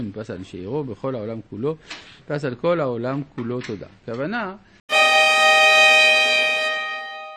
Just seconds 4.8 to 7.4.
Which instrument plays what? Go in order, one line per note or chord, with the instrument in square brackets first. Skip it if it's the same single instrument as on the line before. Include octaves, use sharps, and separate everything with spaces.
[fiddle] D#5 G5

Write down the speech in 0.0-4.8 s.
נתפס על אנשי עירו, בכל העולם כולו, נתפס על כל העולם כולו תודה. הכוונה,